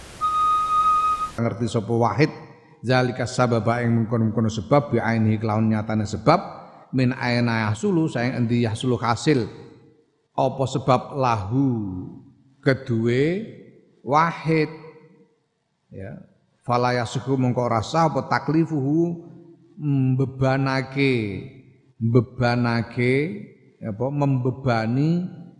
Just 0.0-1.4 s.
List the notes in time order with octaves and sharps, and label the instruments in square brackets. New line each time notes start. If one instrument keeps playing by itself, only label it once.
[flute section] D#6